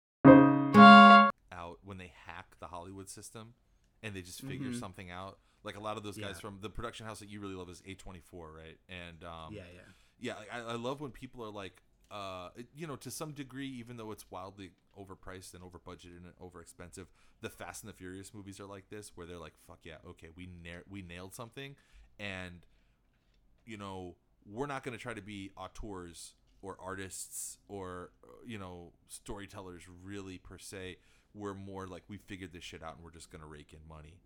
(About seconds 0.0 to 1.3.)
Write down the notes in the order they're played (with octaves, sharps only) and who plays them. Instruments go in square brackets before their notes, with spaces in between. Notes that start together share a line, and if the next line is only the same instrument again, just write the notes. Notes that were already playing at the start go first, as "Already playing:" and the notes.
[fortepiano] C#3 D#4 C5
[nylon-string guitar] G#3 [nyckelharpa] C#5 F5